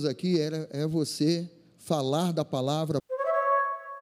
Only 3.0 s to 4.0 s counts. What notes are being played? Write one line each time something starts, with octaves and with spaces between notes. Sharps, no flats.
C5
C#5
E5
C#5